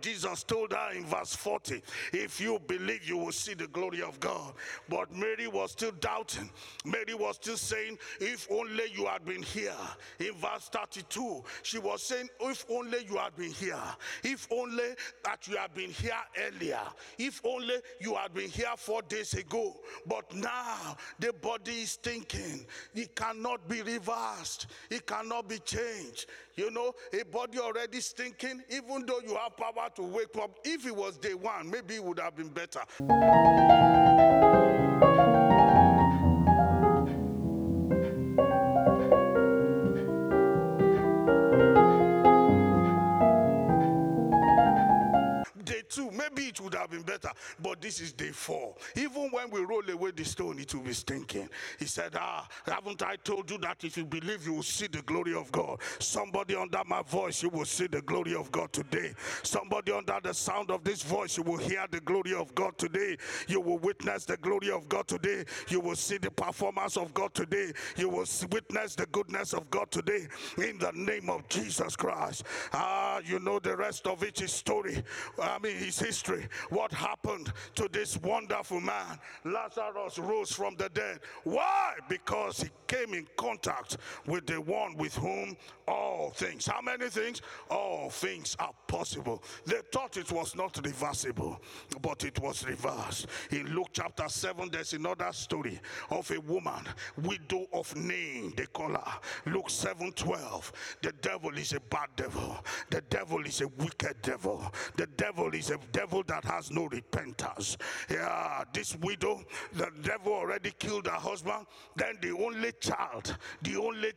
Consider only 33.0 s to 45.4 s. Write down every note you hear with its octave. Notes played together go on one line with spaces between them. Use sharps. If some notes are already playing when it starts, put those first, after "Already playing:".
Already playing: C#3
A#3 G#5
E5
G#5
E3 A#5
G#5
F4 G5
F5
E3 G#5
G5
E3 G5
E5
C#4 E5
G#4
G3 C5
C#3
E3 C#5
F5
A#3
G5
G3 A#5
G#5
G5
F2 G#5
C#3 A#5
E2
G3 G#5
F5
E2 G4
G#4
C#3
G#3
E3
F2
G3 C5
C3
C#4 C#5
G5
C3
F5
G3 C#5
C5
F4 C#5
C4 A#4
C#3
G3
E4
C#4 G4
E3
G3 G4
G4
E4
C#4 A#4
C3 C5
A#4
F3 G#4
F4
C4 G#4
G2
F3
F4
A#3 E5
C#3
E3 G5
C#3
A#3
G#5
C#3 A#5
G#5
F5
G#3 G5
G5
F4 G#5
G5
C#4 F5